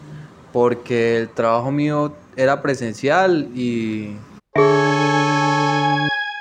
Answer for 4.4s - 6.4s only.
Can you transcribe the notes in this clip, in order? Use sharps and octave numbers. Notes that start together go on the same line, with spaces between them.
D3 G#4 A4 C#5 E5 G#5 G#6